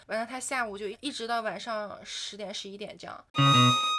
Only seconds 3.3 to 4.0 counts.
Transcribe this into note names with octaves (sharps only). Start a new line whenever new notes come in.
C#3 D#6
B2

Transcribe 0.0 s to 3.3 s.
完了他下午就一直到晚上十点十一点这样。